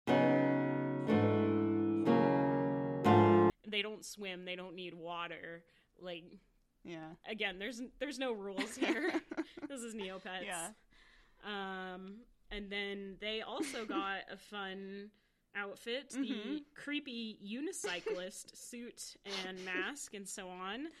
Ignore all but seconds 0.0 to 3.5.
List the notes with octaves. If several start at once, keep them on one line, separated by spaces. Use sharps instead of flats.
C#3 F#3 B3 D#4
G#2 E3 A3 D4
D#2 C#3 F#3 A#3
G#2 F3 A3 D4 F4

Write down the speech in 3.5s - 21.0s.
They don't swim. They don't need water. Like Yeah. again, there's there's no rules here. this is Neopets. Yeah. Um, and then they also got a fun outfit, the Mm-hmm. creepy unicyclist suit and mask and so on.